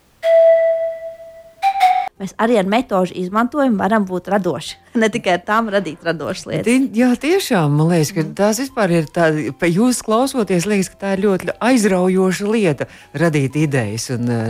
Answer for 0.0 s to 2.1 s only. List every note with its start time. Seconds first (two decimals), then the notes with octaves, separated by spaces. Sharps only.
0.23 E5
1.63 G5
1.81 F#5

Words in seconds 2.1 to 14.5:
mēs arī ar metožu izmantojumu varam būt radoši. ne tikai tām radīt radošas lietas. Tie, jā, tiešām man liekas, ka tās vispār ir tādas, jūs klausoties, liekas, ka tā ir ļoti aizraujoša lieta radīt idejas un uh,